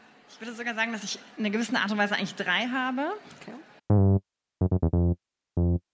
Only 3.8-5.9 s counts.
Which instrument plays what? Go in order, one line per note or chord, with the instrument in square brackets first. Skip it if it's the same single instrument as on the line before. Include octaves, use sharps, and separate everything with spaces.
[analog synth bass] G#2
G2
F#2
F#2
E2
F2
F2